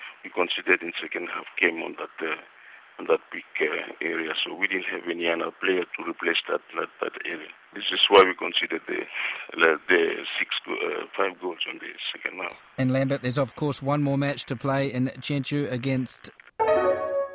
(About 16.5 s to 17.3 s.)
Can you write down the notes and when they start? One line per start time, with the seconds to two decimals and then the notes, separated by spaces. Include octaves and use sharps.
16.60 A4
16.68 D#5
16.76 F#4
16.84 C#5